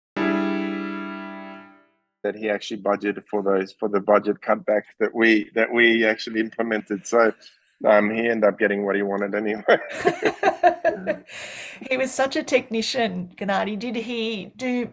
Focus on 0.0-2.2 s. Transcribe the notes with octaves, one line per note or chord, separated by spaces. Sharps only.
G3 D4 E4 G#4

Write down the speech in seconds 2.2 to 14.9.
that he actually budgeted for those for the budget cutbacks that we that we actually implemented. So um, he ended up getting what he wanted anyway. he was such a technician, Gennady. Did he do